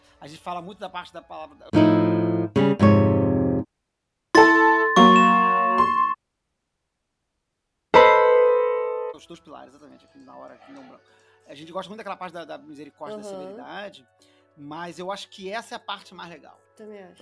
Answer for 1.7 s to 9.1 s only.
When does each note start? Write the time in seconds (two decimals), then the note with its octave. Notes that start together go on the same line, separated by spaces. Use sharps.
1.73 A2 F3 D#4 E4
2.56 C#3 G3 C#4
2.79 F2 G#2 C3 C#5
4.35 E4 A4 C6 A6
4.96 F#3 A#3 C#6
5.16 E7
5.78 C6
7.94 A4 B4 C5 D#5 B5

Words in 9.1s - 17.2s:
Os dois pilares, exatamente, aqui na hora aqui não branco. A gente gosta muito daquela parte da, da misericórdia, uhum. da severidade, Mas eu acho que essa é a parte mais legal. Também acho.